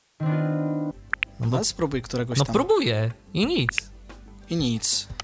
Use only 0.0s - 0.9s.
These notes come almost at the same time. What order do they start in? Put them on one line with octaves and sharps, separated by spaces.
D#3 C4 D4 B3 F4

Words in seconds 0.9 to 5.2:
No, bo, No spróbuj któregoś no tam. próbuję i nic. I nic.